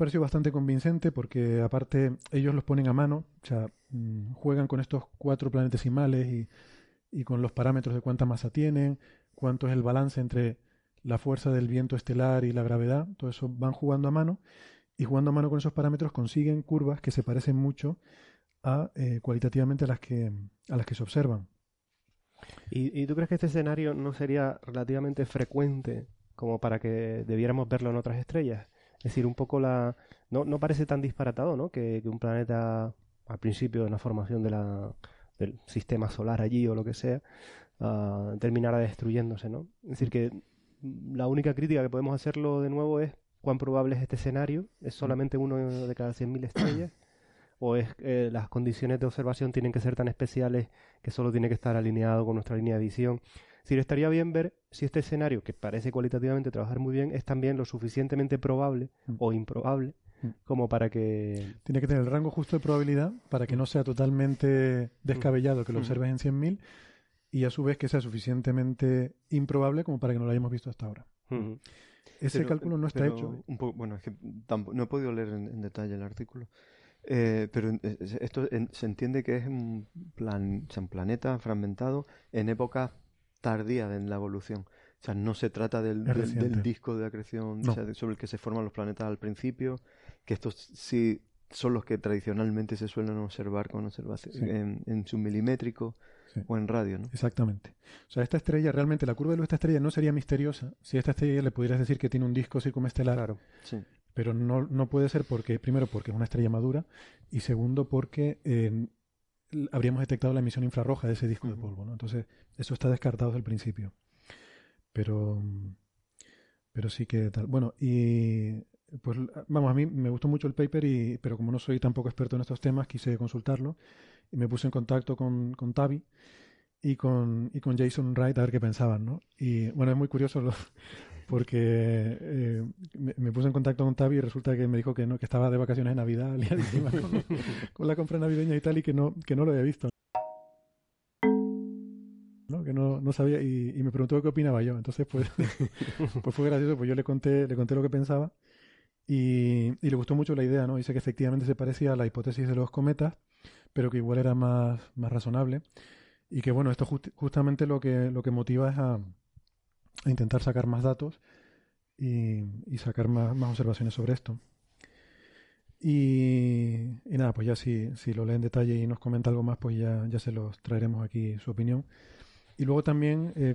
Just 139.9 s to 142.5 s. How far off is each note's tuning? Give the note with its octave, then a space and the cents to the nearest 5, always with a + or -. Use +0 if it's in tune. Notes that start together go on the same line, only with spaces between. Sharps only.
D#5 +15 F#5 +0 A#5 +0
G#3 +0 C4 -25 A4 -20